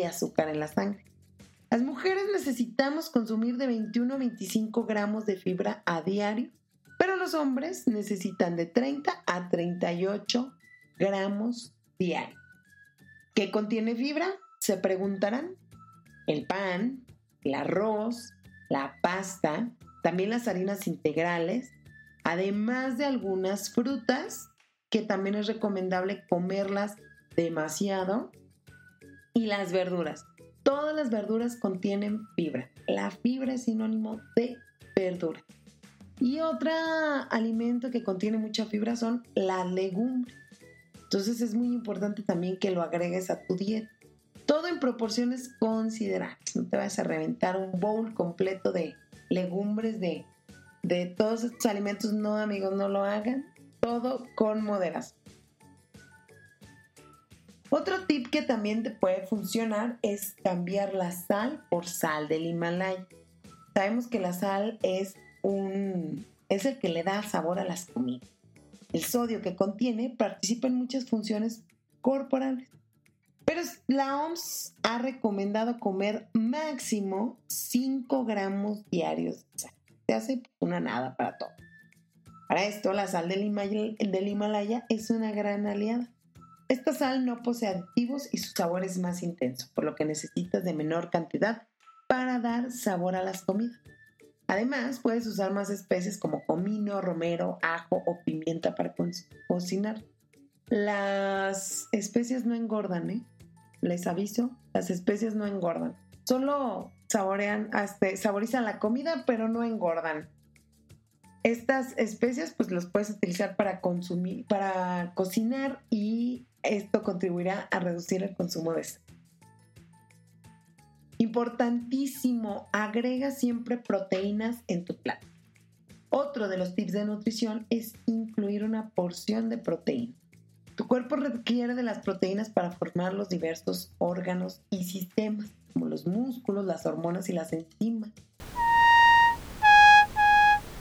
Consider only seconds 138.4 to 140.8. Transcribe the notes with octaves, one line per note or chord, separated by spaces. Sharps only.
A#5
G#5
G#5